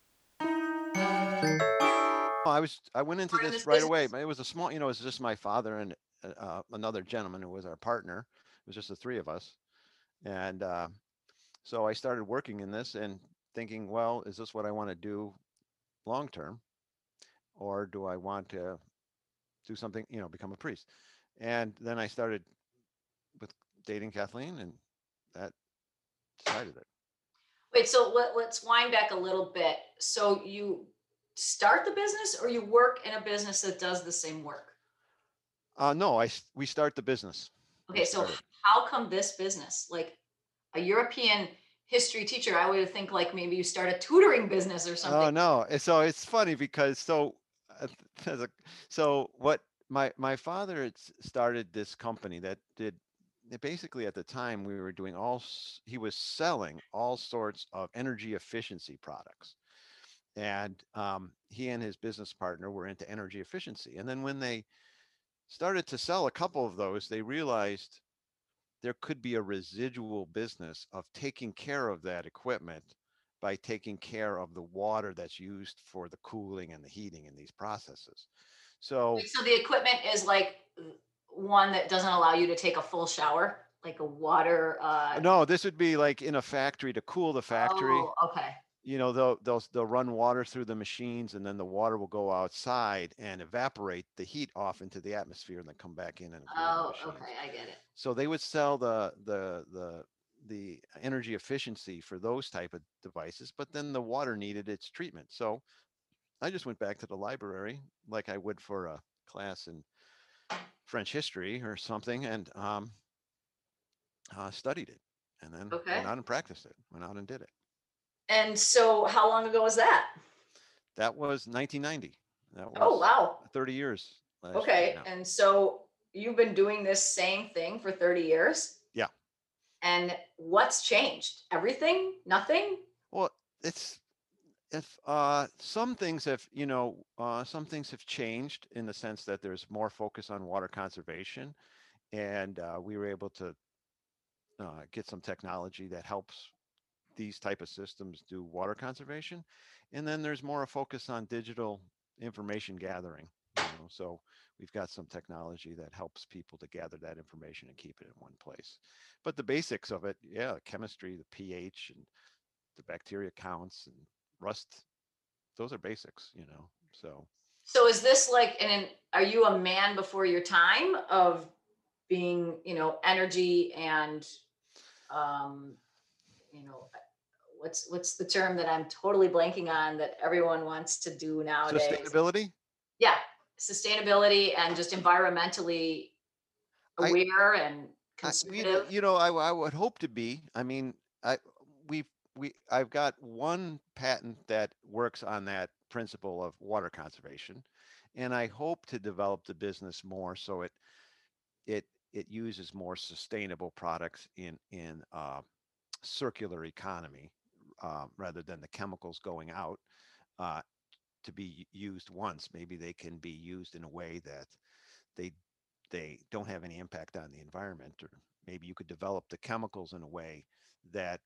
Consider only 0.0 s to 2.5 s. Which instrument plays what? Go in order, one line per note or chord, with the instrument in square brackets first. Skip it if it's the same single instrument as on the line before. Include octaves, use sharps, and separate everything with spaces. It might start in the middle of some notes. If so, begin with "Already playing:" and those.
[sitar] D#4 [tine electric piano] E4 A#5
[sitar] F#3 G3 [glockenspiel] C#7
[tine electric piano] D#3 [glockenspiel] G6 A6 C7
[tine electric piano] A4 C#5 E5 [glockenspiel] E6
[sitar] D4 E4 G4 [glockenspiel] G#5 C#6 D#6